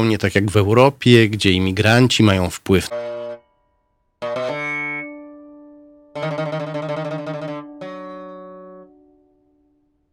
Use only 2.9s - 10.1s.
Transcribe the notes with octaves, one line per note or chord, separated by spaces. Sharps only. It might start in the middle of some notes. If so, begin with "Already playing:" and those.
Already playing: A#2
A#2
B2
D3
D3
D#3
D3
D#3
D3
D#3
D3
D#3
D3
D#3
D3
D#3
D3
D#3
D3
D#3
D3
D#3
D3
F#3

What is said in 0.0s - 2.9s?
nie tak jak w Europie, gdzie imigranci mają wpływ